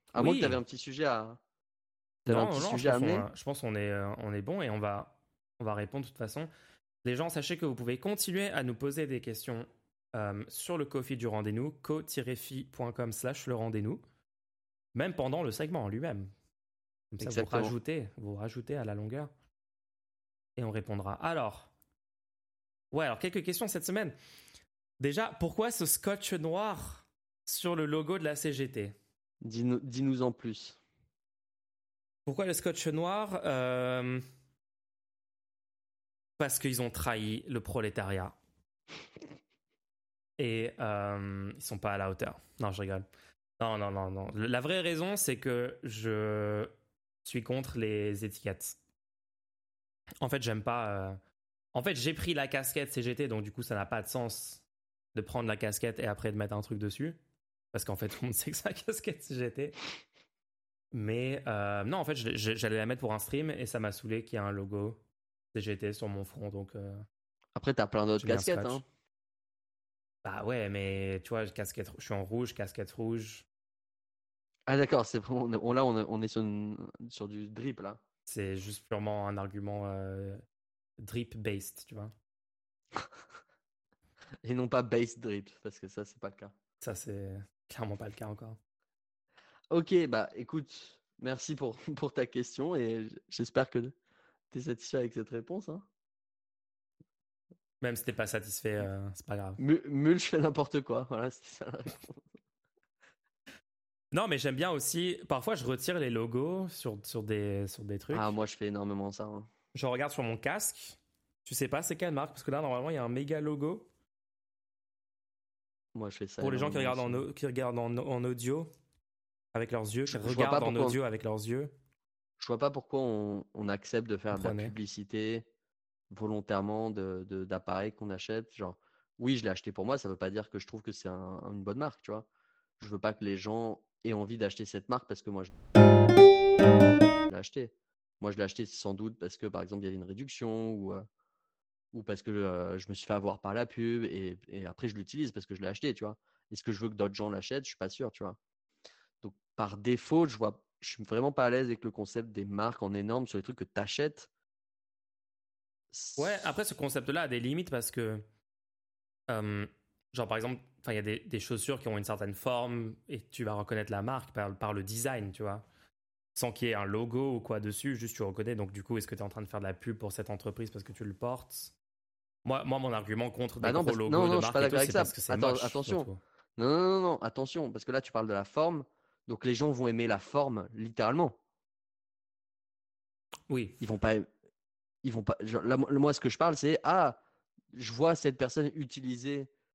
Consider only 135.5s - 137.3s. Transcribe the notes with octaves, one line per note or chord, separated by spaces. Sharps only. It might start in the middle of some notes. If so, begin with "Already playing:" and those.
G#2 G3 F4
F4
G4
G#2 G3 D#4
D4
D#4